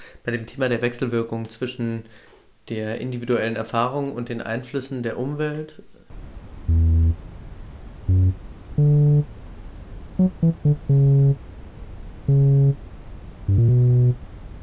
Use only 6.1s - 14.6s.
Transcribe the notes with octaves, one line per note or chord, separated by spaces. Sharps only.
E2
F#2
D3
F#3
E3
D3
C#3
C#3
G2
A#2
B2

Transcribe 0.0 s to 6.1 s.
bei dem Thema der Wechselwirkung zwischen der individuellen Erfahrung und den Einflüssen der Umwelt,